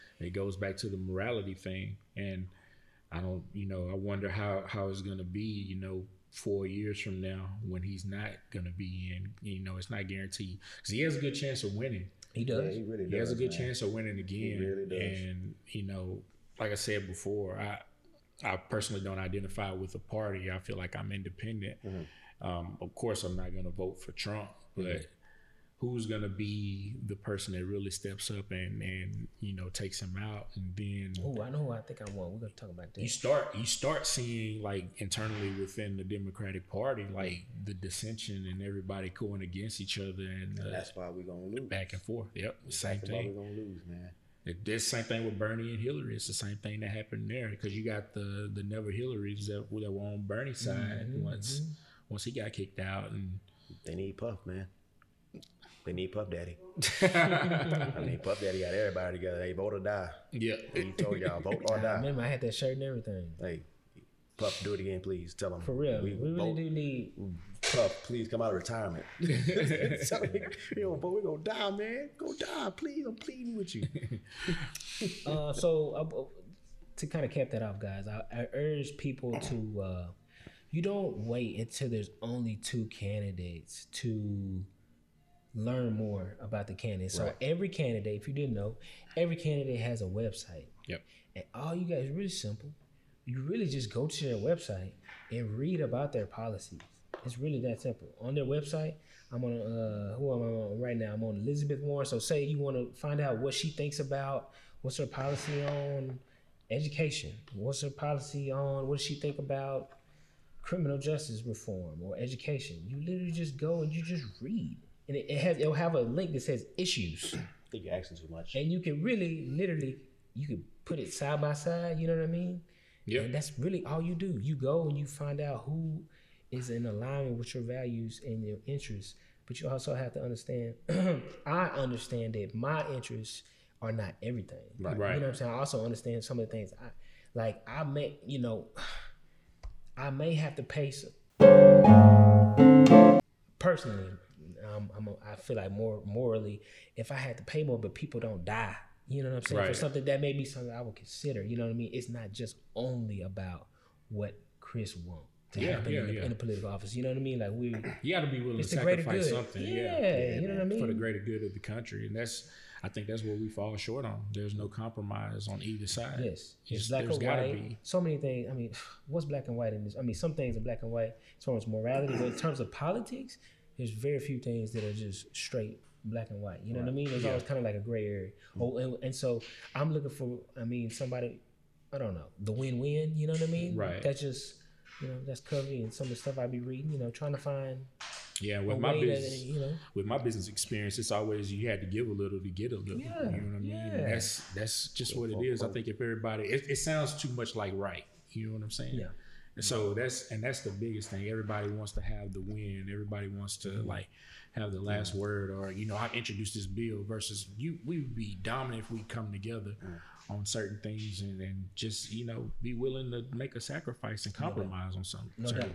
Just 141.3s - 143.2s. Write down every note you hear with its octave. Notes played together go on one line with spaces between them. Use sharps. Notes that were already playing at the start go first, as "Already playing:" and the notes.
E2 D3 G3 C5 C#5
G#2 A3 D#5 G#5
D3 C4
F3 A3 D4 E4 C5 C#5